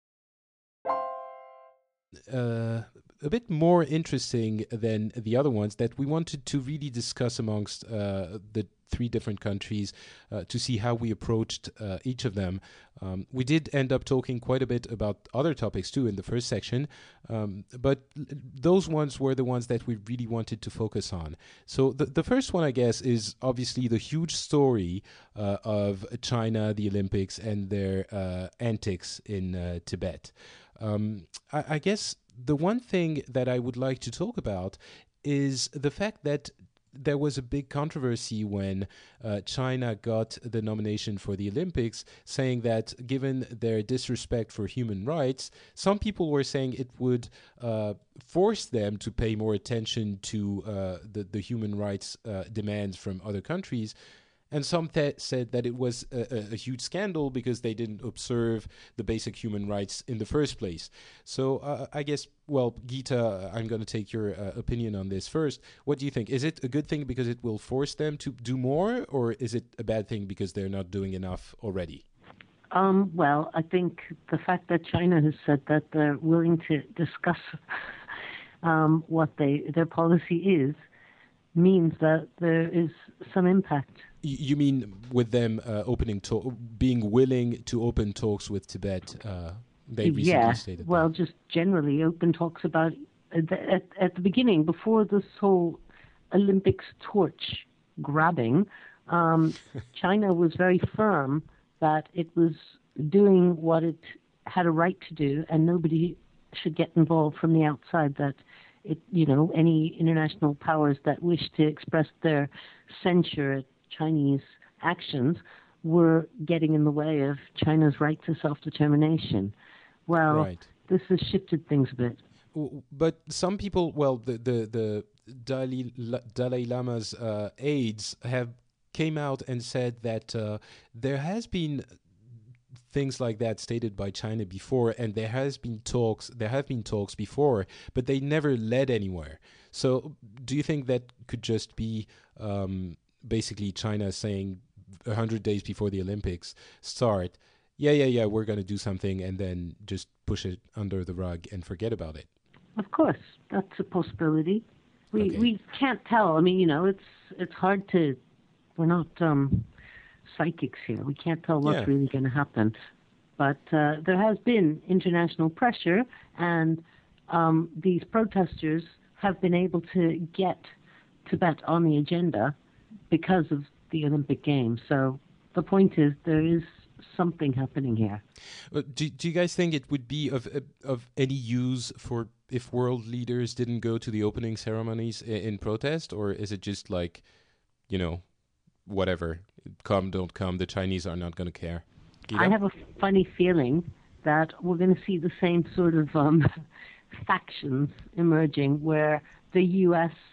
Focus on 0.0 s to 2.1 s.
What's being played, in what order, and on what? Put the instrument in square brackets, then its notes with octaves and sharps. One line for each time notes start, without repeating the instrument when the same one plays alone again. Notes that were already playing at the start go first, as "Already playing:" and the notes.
[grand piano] C5 E5 F5 G5 C6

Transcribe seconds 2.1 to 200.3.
uh, a bit more interesting than the other ones that we wanted to really discuss amongst uh, the three different countries uh, to see how we approached uh, each of them. Um, we did end up talking quite a bit about other topics too in the first section, um, but those ones were the ones that we really wanted to focus on. So the, the first one, I guess, is obviously the huge story uh, of China, the Olympics, and their uh, antics in uh, Tibet. Um, I, I guess the one thing that I would like to talk about is the fact that there was a big controversy when uh, China got the nomination for the Olympics, saying that given their disrespect for human rights, some people were saying it would uh, force them to pay more attention to uh, the, the human rights uh, demands from other countries. And some th- said that it was a, a, huge scandal because they didn't observe the basic human rights in the first place. So uh, I guess, well, Gita, I'm going to take your uh, opinion on this first. What do you think? Is it a good thing because it will force them to do more, or is it a bad thing because they're not doing enough already? Um, well, I think the fact that China has said that they're willing to discuss um, what they their policy is means that there is some impact. You mean with them uh, opening to- being willing to open talks with Tibet? Uh, they recently yeah, stated. well, that. just generally open talks about at the, at, at the beginning before this whole Olympics torch grabbing. Um, China was very firm that it was doing what it had a right to do, and nobody should get involved from the outside. That it, you know, any international powers that wish to express their censure at Chinese actions were getting in the way of China's right to self-determination. Well, Right. this has shifted things a bit. But some people, well, the the the Dalai, Dalai Lama's uh, aides have came out and said that uh, there has been things like that stated by China before, and there has been talks. There have been talks before, but they never led anywhere. So, do you think that could just be um, basically China saying a hundred days before the Olympics start? Yeah, yeah, yeah. We're going to do something, and then just push it under the rug and forget about it. Of course, that's a possibility. We Okay. we can't tell. I mean, you know, it's it's hard to. We're not um, psychics here. We can't tell what's Yeah. really going to happen. But uh, there has been international pressure, and um, these protesters have been able to get Tibet on the agenda because of the Olympic Games. So the point is, there is something happening here. Uh, do, do you guys think it would be of of any use for if world leaders didn't go to the opening ceremonies in, in protest, or is it just like, you know, whatever, come don't come, the Chinese are not going to care? I have a funny feeling that we're going to see the same sort of um, factions emerging where the U.S.